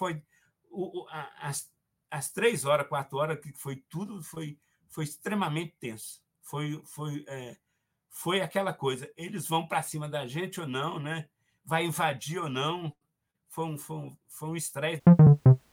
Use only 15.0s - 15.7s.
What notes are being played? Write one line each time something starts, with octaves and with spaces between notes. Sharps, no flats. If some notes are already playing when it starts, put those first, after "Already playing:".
F3
D#3
D3
C3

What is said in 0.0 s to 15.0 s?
Foi, o, as, as três horas, quatro horas, que foi tudo, foi, foi extremamente tenso. Foi, foi, é, foi aquela coisa: eles vão para cima da gente ou não, né? vai invadir ou não. Foi um, foi um, foi um estresse